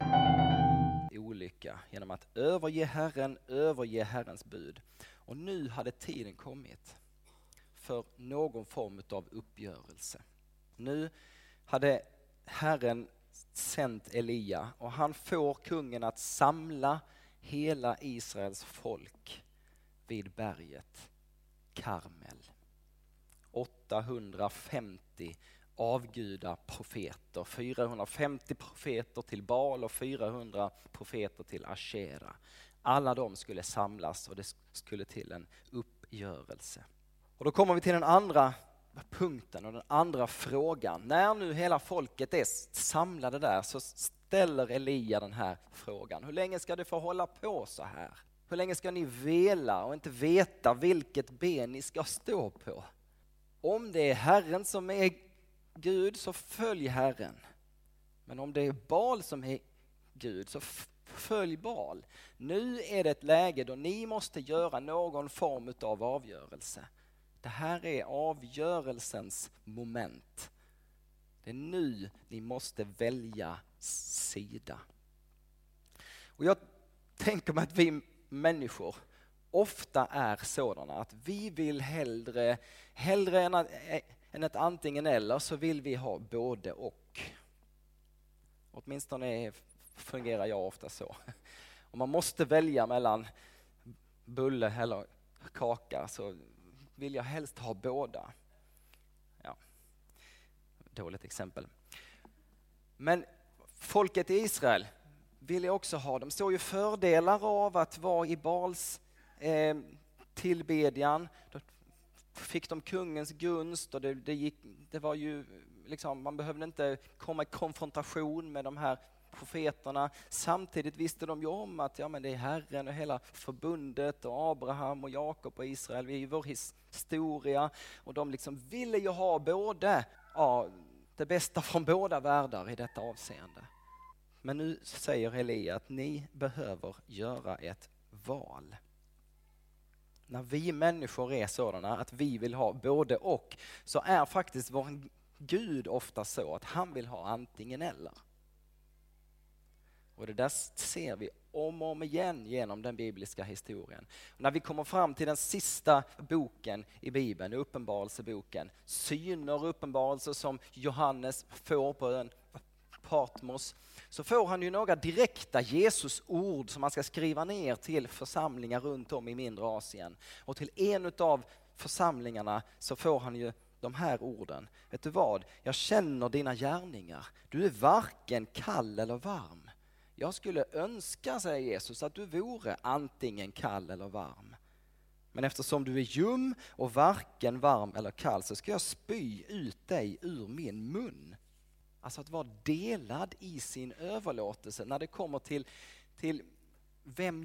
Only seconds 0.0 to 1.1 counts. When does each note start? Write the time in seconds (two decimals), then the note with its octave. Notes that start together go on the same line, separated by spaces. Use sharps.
0.01 E2 C3 D#3 G5
0.13 F#5
0.25 F5
0.38 F#5
0.50 G5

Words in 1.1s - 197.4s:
olycka genom att överge Herren, överge Herrens bud. Och nu hade tiden kommit för någon form av uppgörelse. Nu hade Herren sänt Elia och han får kungen att samla hela Israels folk vid berget Karmel. 850 avguda profeter, 450 profeter till Baal och 400 profeter till Ashera. Alla de skulle samlas och det skulle till en uppgörelse. Och då kommer vi till den andra punkten och den andra frågan. När nu hela folket är samlade där så ställer Elia den här frågan. Hur länge ska det få hålla på så här? Hur länge ska ni vela och inte veta vilket ben ni ska stå på? Om det är Herren som är Gud så följ Herren. Men om det är Baal som är Gud så följ Baal. Nu är det ett läge då ni måste göra någon form av avgörelse. Det här är avgörelsens moment. Det är nu ni måste välja sida. Och jag tänker mig att vi människor ofta är sådana att vi vill hellre, hellre än, att, eh, än ett antingen eller så vill vi ha både och. Åtminstone fungerar jag ofta så. Om man måste välja mellan bulle eller kaka så vill jag helst ha båda. Ja. Dåligt exempel. Men folket i Israel vill också ha. De såg ju fördelar av att vara i Bals eh, tillbedjan. Då fick de kungens gunst och det, det, gick, det var ju liksom, man behövde inte komma i konfrontation med de här profeterna. Samtidigt visste de ju om att ja, men det är Herren och hela förbundet och Abraham och Jakob och Israel, vi är ju vår historia. Och de liksom ville ju ha både ja, det bästa från båda världar i detta avseende. Men nu säger Elia att ni behöver göra ett val. När vi människor är sådana att vi vill ha både och så är faktiskt vår Gud ofta så att han vill ha antingen eller. Och det där ser vi om och om igen genom den bibliska historien. Och när vi kommer fram till den sista boken i Bibeln, Uppenbarelseboken, syner och uppenbarelser som Johannes får på ön Patmos, så får han ju några direkta Jesusord som han ska skriva ner till församlingar runt om i mindre Asien. Och till en av församlingarna så får han ju de här orden. Vet du vad? Jag känner dina gärningar. Du är varken kall eller varm. Jag skulle önska, säger Jesus, att du vore antingen kall eller varm. Men eftersom du är ljum och varken varm eller kall så ska jag spy ut dig ur min mun. Alltså att vara delad i sin överlåtelse när det kommer till, till vem